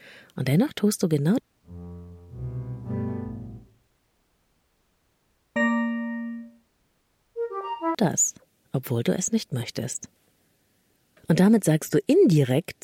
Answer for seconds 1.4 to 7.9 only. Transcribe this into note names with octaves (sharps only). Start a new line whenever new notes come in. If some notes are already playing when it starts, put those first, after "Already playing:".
F2
C2 B2
G2 B2 G3 A3 B3
A1
A#3 D5 A#6 F7
A#4
G4
A#5
E4